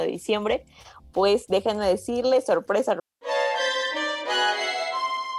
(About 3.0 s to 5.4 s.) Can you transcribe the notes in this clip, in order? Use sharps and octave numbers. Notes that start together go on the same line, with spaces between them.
B4 C#5 D#5 F5 A5
C5 G6 A6 B6
D#4 D5
F#4 G#4 B4 D#5 G#5 F#6
E5 F#5 C7
C6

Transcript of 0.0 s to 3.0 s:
de diciembre, pues déjenme decirles, sorpresa,